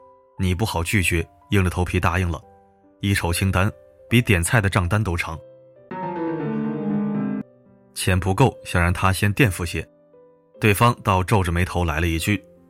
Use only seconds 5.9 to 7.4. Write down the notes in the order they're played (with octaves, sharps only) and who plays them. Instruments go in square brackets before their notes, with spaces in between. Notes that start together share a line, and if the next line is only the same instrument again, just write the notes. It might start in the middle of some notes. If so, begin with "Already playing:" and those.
[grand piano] F#3
F3
E3
D#3
[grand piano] D3 [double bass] A3
[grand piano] D#3
[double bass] G#3
[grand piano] D3
C3